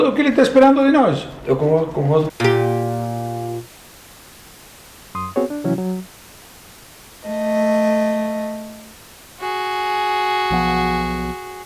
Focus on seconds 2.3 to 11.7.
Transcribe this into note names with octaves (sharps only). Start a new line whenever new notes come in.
A#2 G4
F#2 C6 D#6
B3 C4 F#4 G#4 C#5
D4
C3 E3 F#3 C#4 E4 F#4
F#3
A3 D#5
F#4 G#4
B1 F3 B3